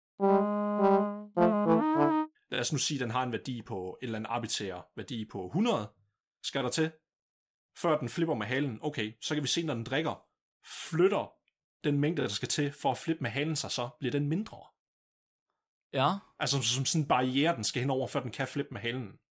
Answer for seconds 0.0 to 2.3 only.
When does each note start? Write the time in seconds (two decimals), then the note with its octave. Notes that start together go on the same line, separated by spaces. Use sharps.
0.21 G3 G#3
0.79 G3
1.37 F3 A3
1.52 G#3
1.66 E3 A3
1.81 D#4
1.96 D3 E4
2.10 D#4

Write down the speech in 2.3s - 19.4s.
lad os nu sige, at den har en værdi på, et eller andet arbitrær værdi på 100, skal der til, før den flipper med halen, okay, så kan vi se, når den drikker, flytter den mængde, der skal til for at flippe med halen sig, så bliver den mindre. Ja. Altså som sådan en barriere, den skal hen over, før den kan flippe med halen.